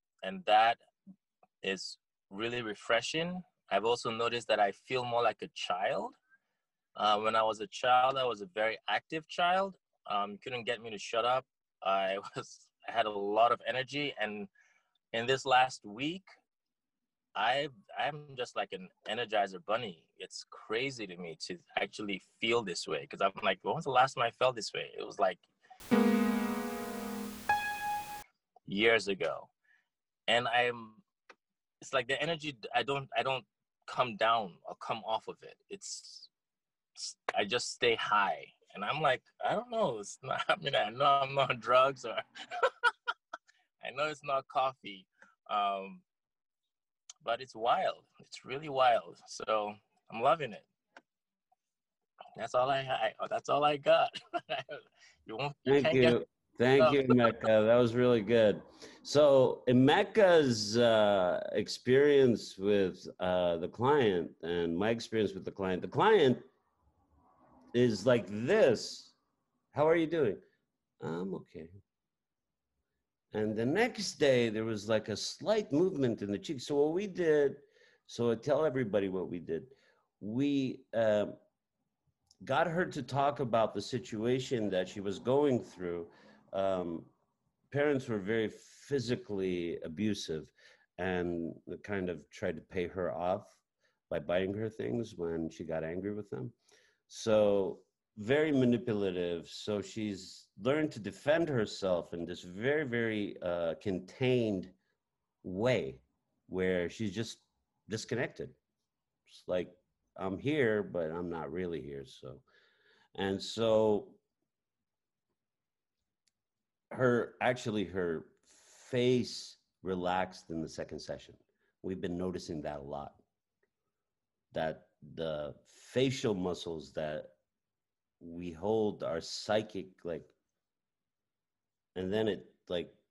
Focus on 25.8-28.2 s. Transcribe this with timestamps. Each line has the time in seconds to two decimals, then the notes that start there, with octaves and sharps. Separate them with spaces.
25.91 G#3 A#3 B3
27.49 G#5 G#6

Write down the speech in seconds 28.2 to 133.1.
years ago, and I'm. It's like the energy. I don't. I don't come down or come off of it. It's. I just stay high, and I'm like, I don't know. It's not. I mean, I know I'm not on drugs, or I know it's not coffee, um, but it's wild. It's really wild. So I'm loving it. That's all I had. That's all I got. you won't. You Thank you. Thank you, Emeka. That was really good. So, in Emeka's uh, experience with uh, the client and my experience with the client, the client is like this. How are you doing? I'm okay. And the next day, there was like a slight movement in the cheek. So, what we did, so I tell everybody what we did. We uh, got her to talk about the situation that she was going through. Um, parents were very physically abusive and kind of tried to pay her off by buying her things when she got angry with them. So, very manipulative. So, she's learned to defend herself in this very, very uh, contained way where she's just disconnected. It's like I'm here, but I'm not really here. So, and so her actually her face relaxed in the second session. We've been noticing that a lot. That the facial muscles that we hold our psychic like and then it like